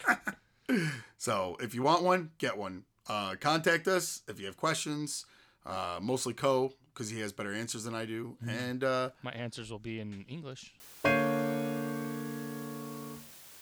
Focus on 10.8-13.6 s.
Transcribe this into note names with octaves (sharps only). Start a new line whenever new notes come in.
D3 A#3 C#5 G6 C7 D#7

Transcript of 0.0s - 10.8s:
so if you want one, get one. Uh, contact us if you have questions. Uh, mostly Co because he has better answers than I do, and uh, My answers will be in English.